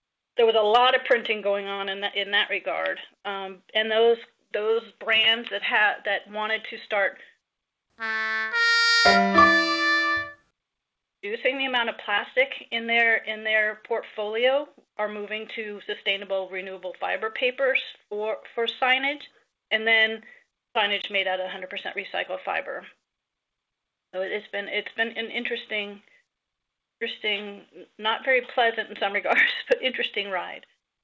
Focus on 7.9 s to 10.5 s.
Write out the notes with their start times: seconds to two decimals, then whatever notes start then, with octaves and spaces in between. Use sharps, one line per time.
8.01 A3
8.53 A#4
9.05 G3 F5
9.34 E4 D5 D6